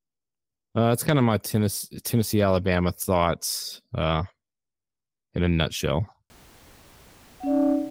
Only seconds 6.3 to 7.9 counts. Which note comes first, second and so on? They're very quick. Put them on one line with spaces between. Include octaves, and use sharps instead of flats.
F#5 C#4 D5 D#4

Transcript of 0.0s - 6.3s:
uh, that's kind of my Tennessee, Tennessee Alabama thoughts uh, in a nutshell.